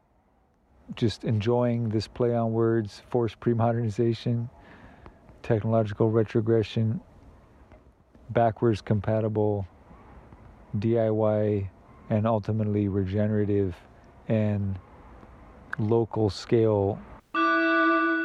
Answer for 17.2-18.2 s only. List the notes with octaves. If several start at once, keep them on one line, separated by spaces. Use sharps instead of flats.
E4 D6 F#6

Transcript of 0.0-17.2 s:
just enjoying this play on words, forced pre-modernization, technological retrogression, backwards compatible, DIY, and ultimately regenerative and local scale,